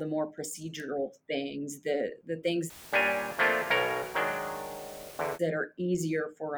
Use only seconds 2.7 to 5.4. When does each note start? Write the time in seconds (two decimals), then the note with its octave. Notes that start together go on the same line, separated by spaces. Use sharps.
2.93 A#2 G3 C#4 D4 G#5 A#5
3.39 F3 A3 A#3 C4 D4 F4
3.70 B1 B2 A#4 C#5 A#5
4.15 D#3 F#3 G#3 D4
5.19 E2 D3